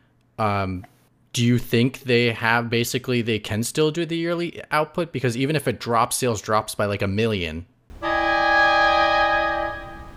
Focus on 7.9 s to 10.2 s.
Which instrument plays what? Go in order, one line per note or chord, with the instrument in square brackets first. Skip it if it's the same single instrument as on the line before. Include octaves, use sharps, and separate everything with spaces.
[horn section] E4 D5 D#5 G5 G#5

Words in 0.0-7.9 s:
um, do you think they have basically they can still do the yearly output? Because even if it drops, sales drops by like a million,